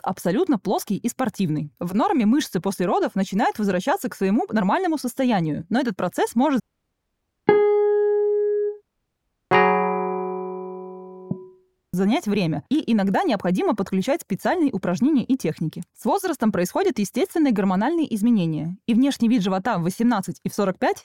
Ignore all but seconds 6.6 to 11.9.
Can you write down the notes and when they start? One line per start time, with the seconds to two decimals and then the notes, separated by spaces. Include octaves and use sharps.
7.49 G#4
9.51 F#3 F#4 G#4 A#5 B5 D7